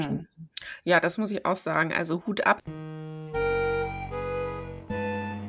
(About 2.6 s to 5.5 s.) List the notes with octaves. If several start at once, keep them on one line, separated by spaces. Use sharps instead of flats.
D#3
F#1 A#4 G5
G#4 B4
G2 G#3 B4 A5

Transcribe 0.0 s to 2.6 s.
schon. Ja, das muss ich auch sagen. Also Hut ab.